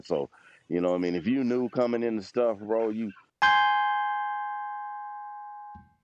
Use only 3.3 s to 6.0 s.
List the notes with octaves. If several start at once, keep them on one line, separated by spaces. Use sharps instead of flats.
G#5 C6 G6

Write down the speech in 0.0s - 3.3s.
So You know what I mean? If you knew coming into stuff, bro, you